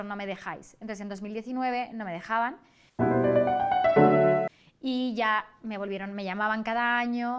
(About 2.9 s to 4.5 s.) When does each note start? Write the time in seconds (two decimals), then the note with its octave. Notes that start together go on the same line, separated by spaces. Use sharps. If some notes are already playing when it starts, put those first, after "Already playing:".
2.99 B2 G3 B3 E4 E5
3.11 C5
3.24 D5
3.36 D5
3.47 F#5
3.60 G5
3.72 F#5
3.84 E5
3.96 D3 F#3 A3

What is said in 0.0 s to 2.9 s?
no me dejáis? Entonces en 2019 no me dejaban